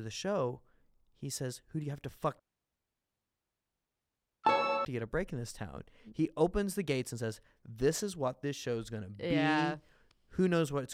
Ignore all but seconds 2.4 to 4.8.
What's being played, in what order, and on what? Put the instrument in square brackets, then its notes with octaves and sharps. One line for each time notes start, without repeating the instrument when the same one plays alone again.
[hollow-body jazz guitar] C#5 A5 [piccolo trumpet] E6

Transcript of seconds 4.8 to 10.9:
to get a break in this town?" He opens the gates and says, "This is what this show's gonna be. Yeah. Who knows what it's